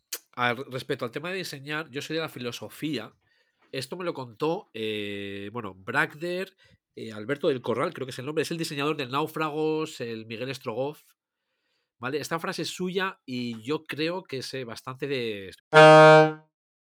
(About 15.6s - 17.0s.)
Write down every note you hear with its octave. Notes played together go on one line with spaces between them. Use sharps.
D#3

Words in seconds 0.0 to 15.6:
a- respecto al tema de diseñar, yo soy de la filosofía. Esto me lo contó, eh, bueno, Bragder, eh, Alberto del Corral, creo que es el nombre, es el diseñador de Náufragos, el Miguel Strogoff. ¿Vale? Esta frase es suya y yo creo que sé bastante de.